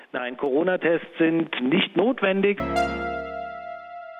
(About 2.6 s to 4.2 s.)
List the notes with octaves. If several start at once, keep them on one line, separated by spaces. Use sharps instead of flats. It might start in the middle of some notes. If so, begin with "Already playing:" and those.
Already playing: C#2 C#3 F3 A#3 E5
F5